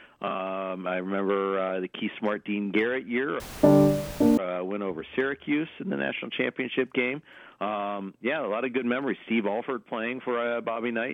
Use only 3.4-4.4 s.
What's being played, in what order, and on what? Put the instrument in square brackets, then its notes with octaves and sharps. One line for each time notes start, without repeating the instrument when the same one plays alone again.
[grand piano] D3 G3 D4 D5
A#3 D4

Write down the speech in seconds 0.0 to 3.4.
Um, I remember uh, the Keith Smart Dean Garrett year.